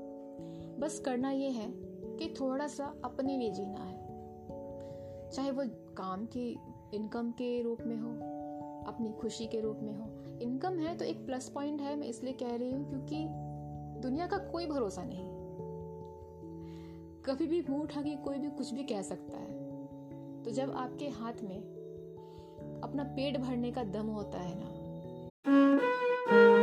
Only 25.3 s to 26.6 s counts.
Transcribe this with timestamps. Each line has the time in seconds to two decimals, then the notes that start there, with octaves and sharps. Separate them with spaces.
25.46 C#4
25.80 B4
26.27 G#3 A#4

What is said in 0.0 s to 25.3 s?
बस करना ये है कि थोड़ा सा अपने लिए जीना है। चाहे वो काम की इनकम के रूप में हो, अपनी खुशी के रूप में हो। इनकम है तो एक प्लस पॉइंट है, मैं इसलिए कह रही हूँ क्योंकि दुनिया का कोई भरोसा नहीं। कभी भी मुँह उठा के कोई भी कुछ भी कह सकता है। तो जब आपके हाथ में अपना पेट भरने का दम होता है ना